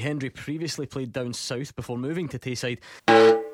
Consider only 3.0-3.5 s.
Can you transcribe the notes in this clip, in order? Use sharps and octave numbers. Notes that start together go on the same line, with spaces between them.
A2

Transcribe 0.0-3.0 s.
Hendry previously played down south before moving to Tayside